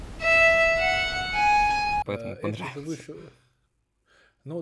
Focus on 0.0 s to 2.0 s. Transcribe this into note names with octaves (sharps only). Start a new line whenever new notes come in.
E5
F#5
G#5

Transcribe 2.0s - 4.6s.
поэтому э, понравился. вышел. Ну